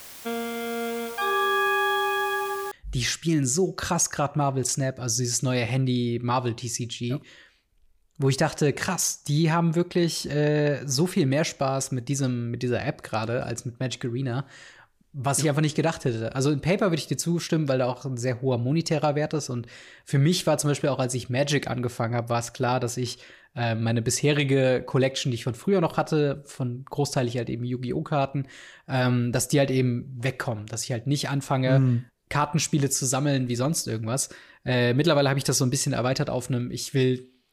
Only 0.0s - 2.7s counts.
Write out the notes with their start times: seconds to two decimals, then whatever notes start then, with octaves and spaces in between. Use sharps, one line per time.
0.26 A#3
1.18 G4 G#5 D6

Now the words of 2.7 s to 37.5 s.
die spielen so krass gerade Marvel Snap, also dieses neue Handy Marvel TCG. Ja. Wo ich dachte, krass, die haben wirklich äh, so viel mehr Spaß mit diesem, mit dieser App gerade als mit Magic Arena. Was ich einfach nicht gedacht hätte. Also in Paper würde ich dir zustimmen, weil da auch ein sehr hoher monetärer Wert ist. Und für mich war zum Beispiel auch, als ich Magic angefangen habe, war es klar, dass ich äh, meine bisherige Collection, die ich von früher noch hatte, von großteilig halt eben Yu-Gi-Oh! Karten, ähm, dass die halt eben wegkommen. Dass ich halt nicht anfange, mhm. Kartenspiele zu sammeln wie sonst irgendwas. Äh, mittlerweile habe ich das so ein bisschen erweitert auf einem, ich will